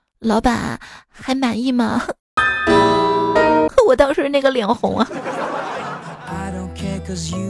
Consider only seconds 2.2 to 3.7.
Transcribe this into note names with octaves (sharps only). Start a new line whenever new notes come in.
D#6 G6 A6
A#1 G3 E4
D#4 A#4 D#5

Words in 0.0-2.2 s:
：‘老板还满意吗？’